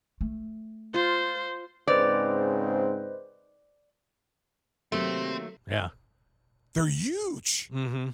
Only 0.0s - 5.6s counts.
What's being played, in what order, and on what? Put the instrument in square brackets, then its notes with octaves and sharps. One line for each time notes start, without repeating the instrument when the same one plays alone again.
[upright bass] A3
[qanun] F4 [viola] C5
[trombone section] G#2 C#3 C4 [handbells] B4 C5 D#5 [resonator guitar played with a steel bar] D5
[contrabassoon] C3 [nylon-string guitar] D#3 F#3 A#3 [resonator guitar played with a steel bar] A3 [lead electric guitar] C4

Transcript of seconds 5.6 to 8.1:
yeah, They're huge, mm-hmm.